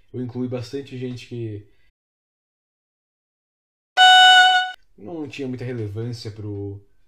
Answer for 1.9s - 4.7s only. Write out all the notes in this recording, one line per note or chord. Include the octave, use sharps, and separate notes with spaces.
F#5